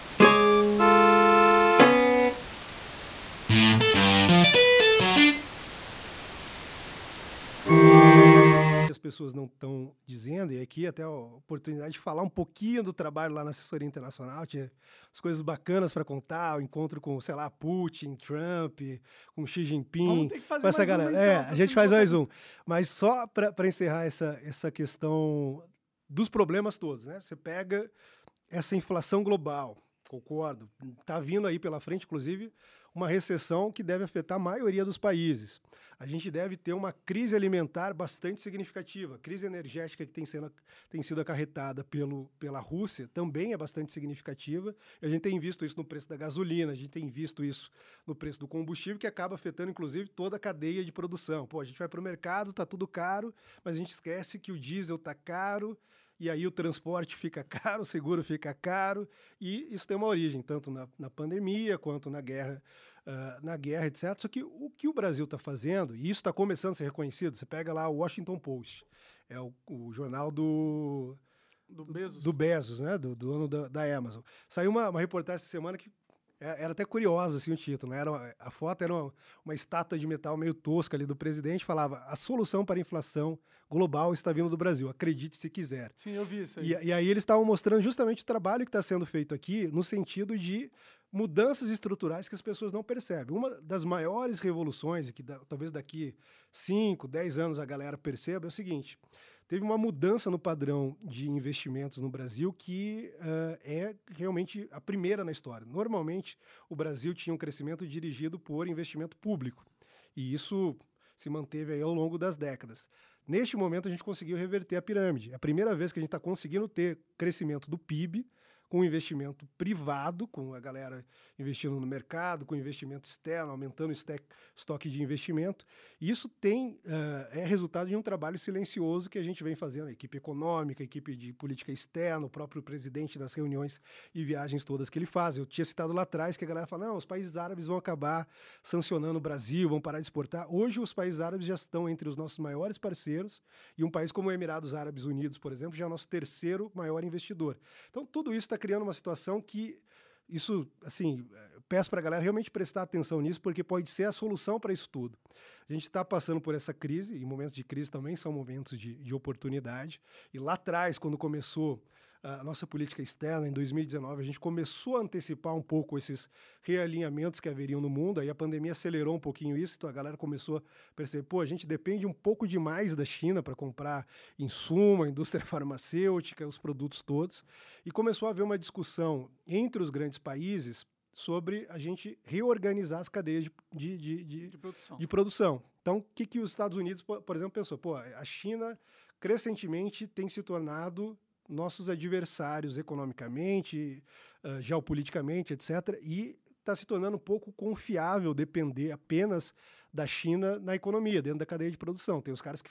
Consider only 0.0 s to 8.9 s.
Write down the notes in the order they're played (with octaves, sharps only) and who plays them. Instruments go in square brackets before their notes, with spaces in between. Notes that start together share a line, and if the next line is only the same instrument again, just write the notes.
[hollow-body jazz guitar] G#3 G#4 C#5 [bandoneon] D6
[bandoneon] F4 A4 E6
[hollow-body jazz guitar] B3 C#4
[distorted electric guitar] A2
A4
G2
F3
D5
B4
A4
F#3
D4
[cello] D#3 [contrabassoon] E3 [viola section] G4 [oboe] C#6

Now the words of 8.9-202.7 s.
as pessoas não estão dizendo, e aqui até a oportunidade de falar um pouquinho do trabalho lá na assessoria internacional, tinha as coisas bacanas para contar, o encontro com, sei lá, Putin, Trump, com Xi Jinping, Vamos ter que fazer com essa mais galera. então, é, a gente faz mais no- um. Mas só para encerrar essa, essa questão dos problemas todos, né? Você pega essa inflação global, concordo. Está vindo aí pela frente, inclusive, uma recessão que deve afetar a maioria dos países. A gente deve ter uma crise alimentar bastante significativa. A crise energética que tem, sendo, tem sido acarretada pelo, pela Rússia também é bastante significativa. A gente tem visto isso no preço da gasolina, a gente tem visto isso no preço do combustível, que acaba afetando, inclusive, toda a cadeia de produção. Pô, a gente vai para o mercado, está tudo caro, mas a gente esquece que o diesel está caro, e aí o transporte fica caro, o seguro fica caro, e isso tem uma origem, tanto na, na pandemia quanto na guerra, ah, na guerra, etc. Só que o que o Brasil está fazendo, e isso está começando a ser reconhecido, você pega lá o Washington Post, é o, o jornal do, Do Bezos. do Bezos, né? Do, do dono da, da Amazon. Saiu uma, uma reportagem essa semana que era até curiosa assim, o título. Né? Era a foto era uma, uma estátua de metal meio tosca ali do presidente. Falava: a solução para a inflação global está vindo do Brasil. Acredite se quiser. Sim, eu vi isso aí. E, e aí eles estavam mostrando justamente o trabalho que está sendo feito aqui no sentido de mudanças estruturais que as pessoas não percebem. Uma das maiores revoluções, e que da, talvez daqui 5, 10 anos a galera perceba, é o seguinte: teve uma mudança no padrão de investimentos no Brasil que uh, é realmente a primeira na história. Normalmente, o Brasil tinha um crescimento dirigido por investimento público. E isso se manteve aí ao longo das décadas. Neste momento, a gente conseguiu reverter a pirâmide. É a primeira vez que a gente está conseguindo ter crescimento do PIB com investimento privado, com a galera investindo no mercado, com investimento externo, aumentando o estoque de investimento. Isso tem, uh, é resultado de um trabalho silencioso que a gente vem fazendo, a equipe econômica, a equipe de política externa, o próprio presidente das reuniões e viagens todas que ele faz. Eu tinha citado lá atrás que a galera fala, não, os países árabes vão acabar sancionando o Brasil, vão parar de exportar. Hoje os países árabes já estão entre os nossos maiores parceiros e um país como o Emirados Árabes Unidos, por exemplo, já é nosso terceiro maior investidor. Então tudo isso está criando uma situação que isso, assim, peço para a galera realmente prestar atenção nisso, porque pode ser a solução para isso tudo. A gente está passando por essa crise, e momentos de crise também são momentos de, de oportunidade. E lá atrás, quando começou a nossa política externa, em 2019, a gente começou a antecipar um pouco esses realinhamentos que haveriam no mundo, aí a pandemia acelerou um pouquinho isso, então a galera começou a perceber, pô, a gente depende um pouco demais da China para comprar insumo, a indústria farmacêutica, os produtos todos, e começou a haver uma discussão entre os grandes países sobre a gente reorganizar as cadeias de, de, de, de, de produção. de produção. Então, o que, que os Estados Unidos, por exemplo, pensou? Pô, a China crescentemente tem se tornado nossos adversários economicamente, uh, geopoliticamente, etc. E está se tornando um pouco confiável depender apenas da China na economia, dentro da cadeia de produção. Tem os caras que